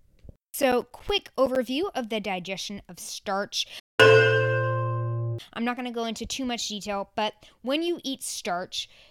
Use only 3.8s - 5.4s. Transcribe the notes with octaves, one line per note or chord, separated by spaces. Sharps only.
A#2 A4 C5